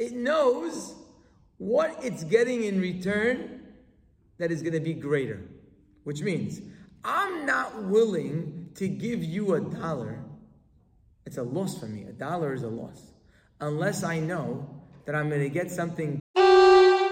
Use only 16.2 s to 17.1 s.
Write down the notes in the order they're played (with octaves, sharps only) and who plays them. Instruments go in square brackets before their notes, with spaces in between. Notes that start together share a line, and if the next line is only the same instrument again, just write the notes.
[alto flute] F#4 [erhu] G4